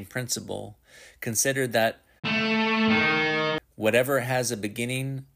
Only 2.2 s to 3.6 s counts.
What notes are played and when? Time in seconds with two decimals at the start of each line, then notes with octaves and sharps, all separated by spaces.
2.25 A3
2.89 D#3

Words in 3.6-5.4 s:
Whatever has a beginning